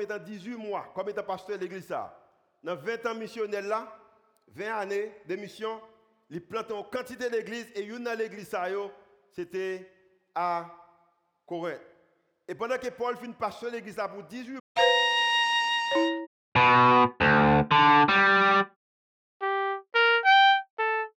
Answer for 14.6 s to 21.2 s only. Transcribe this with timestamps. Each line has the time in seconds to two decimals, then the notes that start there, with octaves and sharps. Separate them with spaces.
14.77 B4 C5 F5 A#5
15.91 E4 C#5
16.56 B2
17.21 D2
17.71 D3
18.09 G3
19.42 G4
19.95 A#4
20.25 G5
20.78 A4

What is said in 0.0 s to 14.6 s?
étant 18 mois, comme étant pasteur de l'église. Dans 20 ans missionnel là, 20 années de mission, il planté une quantité d'églises et une dans l'église, c'était à Corinthe. Et pendant que Paul finit pasteur l'église pour 18